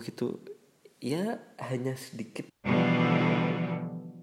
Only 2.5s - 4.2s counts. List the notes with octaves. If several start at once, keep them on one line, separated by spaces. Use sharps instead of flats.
B2 D3 E3 F3 G3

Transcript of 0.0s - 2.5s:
gitu ya hanya sedikit